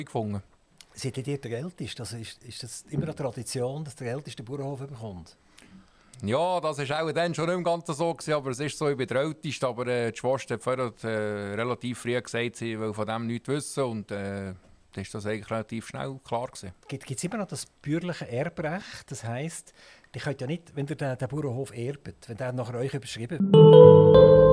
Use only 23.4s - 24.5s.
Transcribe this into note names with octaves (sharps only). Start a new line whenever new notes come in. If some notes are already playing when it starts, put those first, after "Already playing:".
Already playing: G3
D#3 A4
B4
G#2
A#1 C5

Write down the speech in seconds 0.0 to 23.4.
gefunden. Seid ihr der Älteste? Also ist, ist das immer eine Tradition, dass der Älteste den Bauernhof bekommt? Ja, das war auch dann schon nicht ganz so, gewesen, aber es ist so, ich bin der Älteste, aber äh, die Schwester hat vorher äh, relativ früh gesagt, sie will von dem nichts wissen und äh, dann ist das eigentlich relativ schnell klar. Gibt es immer noch das bürgerliche Erbrecht? Das heisst, ihr könnt ja nicht, wenn ihr den, den Bauernhof erbt, wenn der nach euch überschrieben